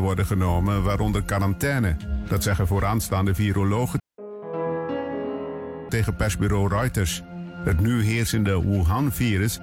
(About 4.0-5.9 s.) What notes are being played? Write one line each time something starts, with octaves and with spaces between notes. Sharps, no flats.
G#3
E3
E3 E4
E2
E2 C#4
G#3
C4
E3
E2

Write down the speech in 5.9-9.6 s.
tegen persbureau Reuters. Het nu heersende Wuhan-virus